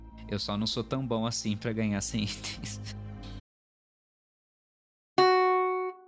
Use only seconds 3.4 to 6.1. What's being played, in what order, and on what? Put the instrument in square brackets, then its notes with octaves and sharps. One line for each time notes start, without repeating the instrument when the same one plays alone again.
[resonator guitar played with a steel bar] F#4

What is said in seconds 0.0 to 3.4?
Eu só não sou tão bom assim para ganhar sem itens.